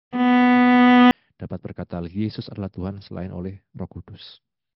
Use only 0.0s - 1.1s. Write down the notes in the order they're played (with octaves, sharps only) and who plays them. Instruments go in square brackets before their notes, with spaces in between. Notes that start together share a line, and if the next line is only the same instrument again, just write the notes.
[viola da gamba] B3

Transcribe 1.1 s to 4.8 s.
dapat berkata Yesus adalah Tuhan selain oleh Roh Kudus.